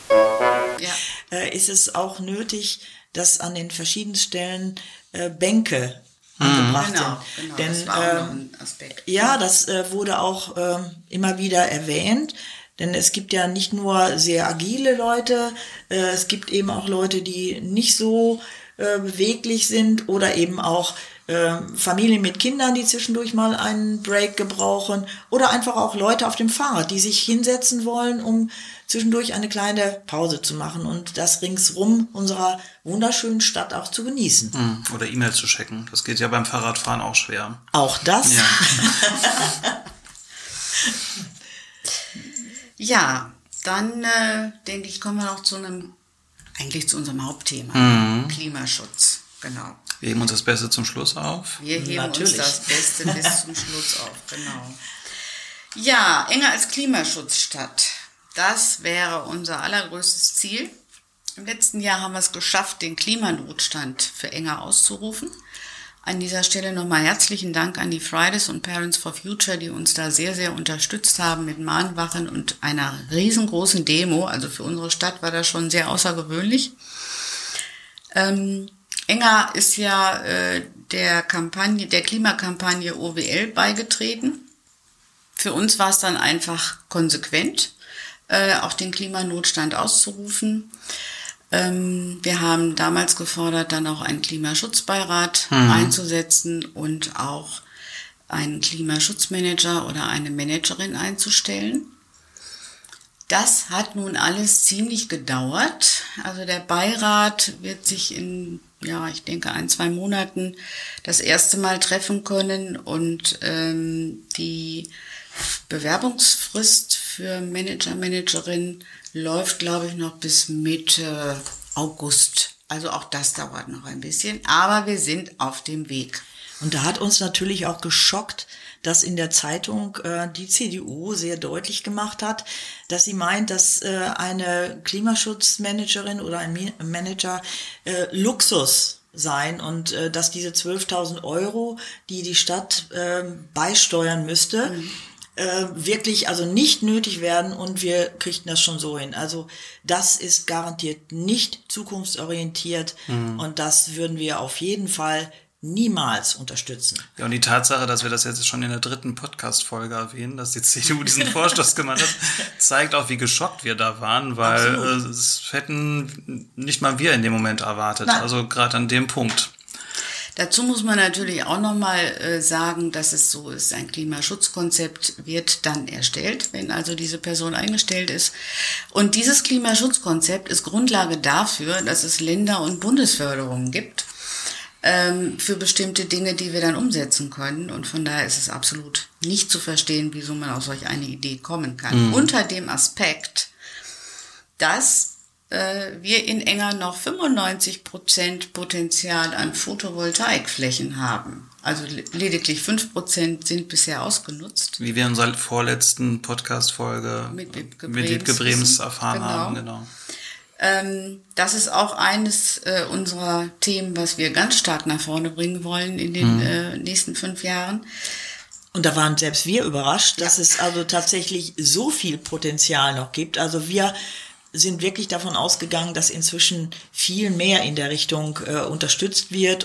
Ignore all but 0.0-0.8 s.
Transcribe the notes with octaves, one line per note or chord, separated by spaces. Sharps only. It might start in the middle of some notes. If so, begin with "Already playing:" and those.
A2 C#5
B2